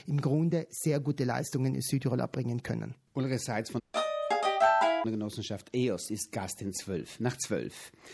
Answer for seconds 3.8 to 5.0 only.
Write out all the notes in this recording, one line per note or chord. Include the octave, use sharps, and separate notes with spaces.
D5 D#5 D#6
G#4 F5
G4 D#5
E5 G5 A5
E4 G#4 F5 B5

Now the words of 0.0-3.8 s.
im Grunde sehr gute Leistungen in Südtirol erbringen können. Ulrich Seitz von